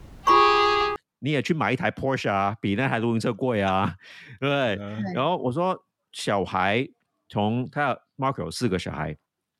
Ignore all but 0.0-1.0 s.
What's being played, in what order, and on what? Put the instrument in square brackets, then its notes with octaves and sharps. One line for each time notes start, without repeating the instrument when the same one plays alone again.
[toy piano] F4 B5 C#6 [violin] G4 G#4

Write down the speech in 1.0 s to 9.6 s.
你也去买一台 Porsche 啊，比那台露营车贵啊，对。然后我说，小孩 从他 Mark 有四个小孩，